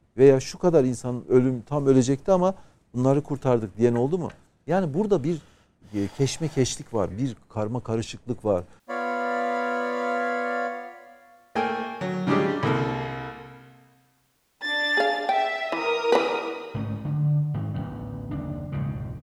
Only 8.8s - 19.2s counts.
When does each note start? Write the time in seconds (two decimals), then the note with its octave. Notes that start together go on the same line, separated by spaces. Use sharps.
8.89 B3 F4 C#5 D5 F5 B5
11.55 A3 A#3 G5 G#5
12.01 F#3
12.27 C#3 G3 G#3 C#4 D4 G4
12.63 C2 A#3 A4
14.63 D4 A6
14.97 G#4 F5
15.29 E5 G5
15.72 E3 A#4 D#6
16.12 E3 B4
16.75 G#2 A3 C#4
17.05 D3
17.54 G#2 D#3
17.74 A1 D2 D3 B3
18.31 F#1 D#2 D4
18.72 E1 C#2 G#2 C#3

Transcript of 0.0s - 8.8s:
Veya şu kadar insan ölüm tam ölecekti ama bunları kurtardık diyen oldu mu? Yani burada bir e, keşmekeşlik var, bir karma karışıklık var.